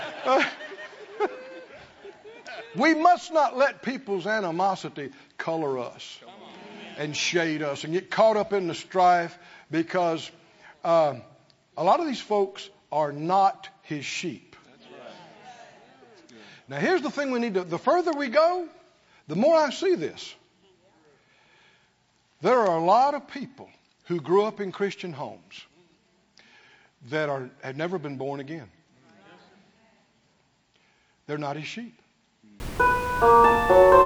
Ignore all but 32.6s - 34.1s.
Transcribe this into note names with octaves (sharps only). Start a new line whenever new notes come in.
B4
A#3
A5
F#3
C5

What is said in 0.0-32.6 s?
Uh, we must not let people's animosity color us and shade us and get caught up in the strife because uh, a lot of these folks are not his sheep. Now, here's the thing we need to, the further we go, the more I see this. There are a lot of people who grew up in Christian homes that are, have never been born again. They're not his sheep.